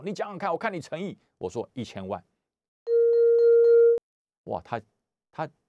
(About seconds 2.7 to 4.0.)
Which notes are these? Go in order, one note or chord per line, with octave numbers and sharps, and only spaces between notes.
A#4
A#4
A#4
A#4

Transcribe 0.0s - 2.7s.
你讲讲看，我看你诚意。我说一千万。